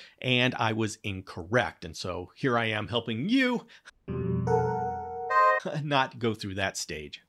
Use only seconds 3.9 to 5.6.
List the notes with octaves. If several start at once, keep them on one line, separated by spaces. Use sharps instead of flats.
F2 B2 G3
A4 A#4 F#5
C5 D#5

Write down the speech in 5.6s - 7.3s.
not go through that stage.